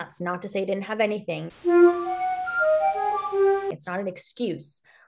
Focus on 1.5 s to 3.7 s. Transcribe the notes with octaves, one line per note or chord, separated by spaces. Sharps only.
F4
D6
F#5
F6
D#5
G5
G#4
D6
G4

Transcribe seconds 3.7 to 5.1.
It's not an excuse.